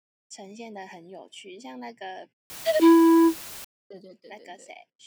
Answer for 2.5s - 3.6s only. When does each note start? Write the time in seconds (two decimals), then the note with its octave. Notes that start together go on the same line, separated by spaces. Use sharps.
2.66 E5
2.73 D#5
2.81 E4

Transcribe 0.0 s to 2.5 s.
呈现的很有趣，像那个